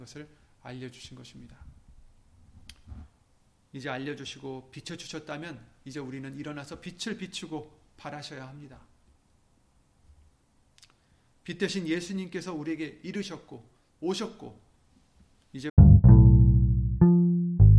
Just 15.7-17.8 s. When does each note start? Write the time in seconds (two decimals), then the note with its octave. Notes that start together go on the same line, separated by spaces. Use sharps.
15.78 G#1 D2 G2
16.04 B1 A2
17.01 F3
17.60 G#1